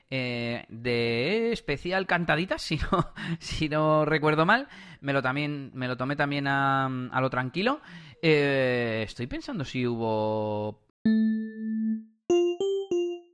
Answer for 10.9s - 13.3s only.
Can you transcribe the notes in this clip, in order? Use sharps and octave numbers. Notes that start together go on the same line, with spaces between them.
A3
F4
G4
F4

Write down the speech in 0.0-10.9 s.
eh, de especial cantaditas, si no, si no recuerdo mal. Me lo, también, me lo tomé también a, lo tranquilo. Eh, estoy pensando si hubo...